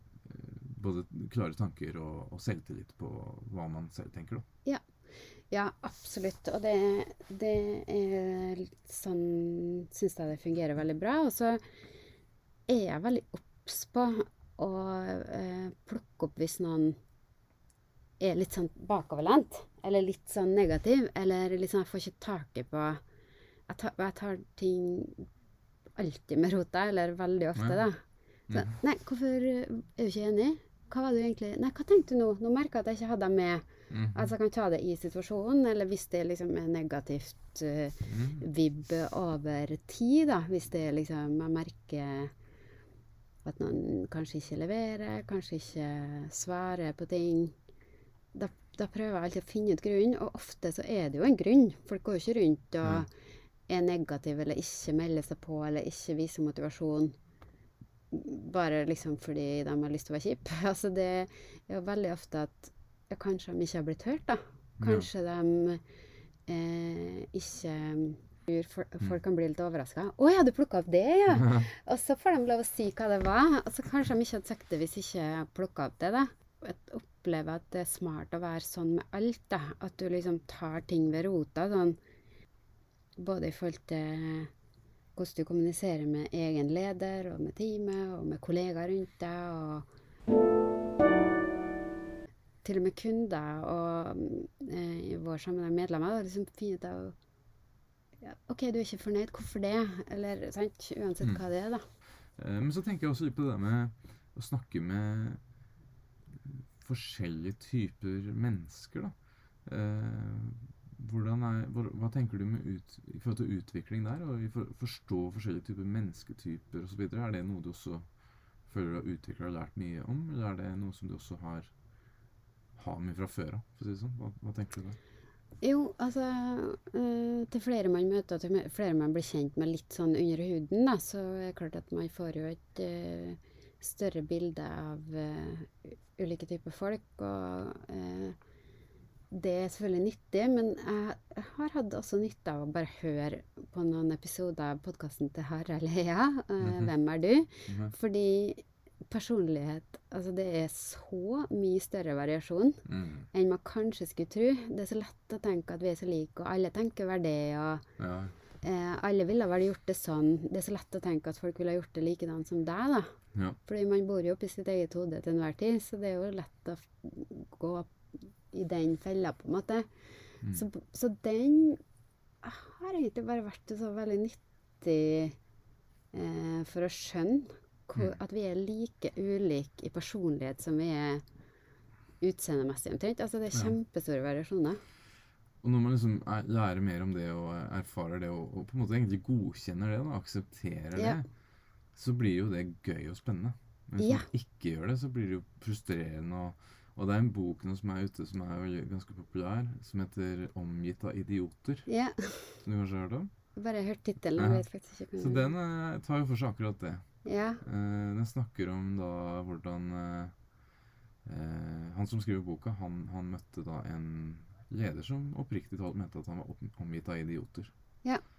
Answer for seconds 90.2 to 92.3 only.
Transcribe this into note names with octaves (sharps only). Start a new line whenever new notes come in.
A3 B3 D4 F4 A4
F#3 D#4 E4 D5 F#5